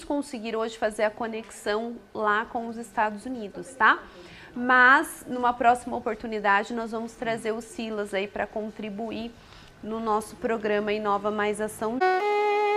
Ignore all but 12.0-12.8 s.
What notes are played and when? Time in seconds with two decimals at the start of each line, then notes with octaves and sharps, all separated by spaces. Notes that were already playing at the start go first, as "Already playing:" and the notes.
Already playing: F#4
12.23 G#4